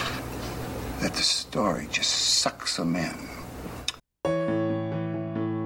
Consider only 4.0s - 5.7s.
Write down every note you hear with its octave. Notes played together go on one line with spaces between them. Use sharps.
E3 C#5
A2
A2
E3
E3
A2